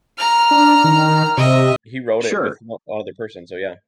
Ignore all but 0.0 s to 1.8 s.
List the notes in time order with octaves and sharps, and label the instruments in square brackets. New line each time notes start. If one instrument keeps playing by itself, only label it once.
[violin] A#5 F6
[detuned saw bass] D4
D#3
[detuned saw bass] C3 [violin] D#5 E5